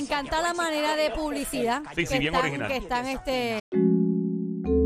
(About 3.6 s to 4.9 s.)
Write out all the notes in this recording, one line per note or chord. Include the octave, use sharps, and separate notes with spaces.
F3 G#3 A3 C#4 F#4
D2 C4 A4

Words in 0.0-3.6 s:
encanta la manera de publicidad Sí, sí, que, bien están, original. que están este,